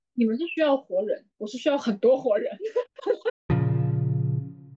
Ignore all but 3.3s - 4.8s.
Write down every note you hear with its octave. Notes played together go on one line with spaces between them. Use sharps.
A#2 C#3 F3